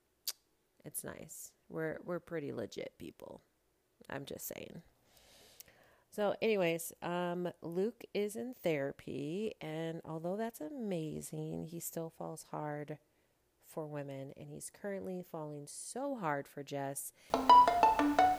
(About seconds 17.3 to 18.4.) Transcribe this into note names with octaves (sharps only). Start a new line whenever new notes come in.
C4
B5
F5
A5
D4
F#5